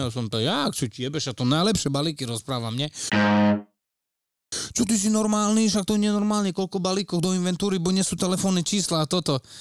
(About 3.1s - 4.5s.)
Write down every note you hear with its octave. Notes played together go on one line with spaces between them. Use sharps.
G#2